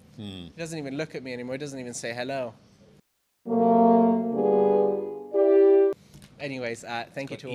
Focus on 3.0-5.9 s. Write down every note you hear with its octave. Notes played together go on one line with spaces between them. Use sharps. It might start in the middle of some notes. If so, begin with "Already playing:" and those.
C3 F#3 A3 A#3
G2 D3 G3 B3 F4 G#4
E4 G4 D5